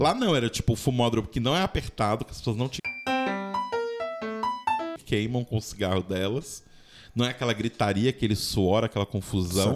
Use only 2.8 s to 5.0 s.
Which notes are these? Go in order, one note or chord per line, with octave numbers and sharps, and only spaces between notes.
D7
C4
G3
B5
A#4
E5
A3
B5
A5
E4